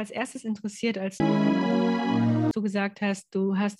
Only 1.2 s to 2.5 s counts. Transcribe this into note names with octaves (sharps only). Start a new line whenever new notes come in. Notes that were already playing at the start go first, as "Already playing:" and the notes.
Already playing: D#3 G#3 C#4 E4 G#5 B5
F#3 A#3 C#4
A#2 A#3 D#4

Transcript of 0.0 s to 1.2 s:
als erstes interessiert, als